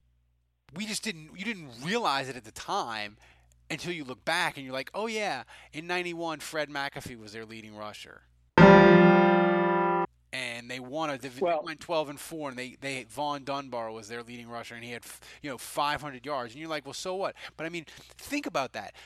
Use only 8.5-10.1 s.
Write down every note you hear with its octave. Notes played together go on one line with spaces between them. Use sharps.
F3 G3